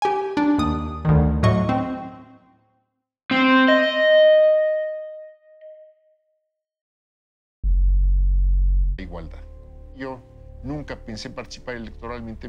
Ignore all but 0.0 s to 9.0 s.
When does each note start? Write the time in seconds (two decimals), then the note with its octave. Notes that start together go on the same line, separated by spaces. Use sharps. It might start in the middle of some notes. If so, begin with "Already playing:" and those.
0.02 G4 G#5
0.37 D4
0.58 D#2 D#6
1.05 D2 D#3
1.43 A2 F#3 D#5 C#6
1.69 C4
3.31 C4
3.68 D#5
7.64 F#1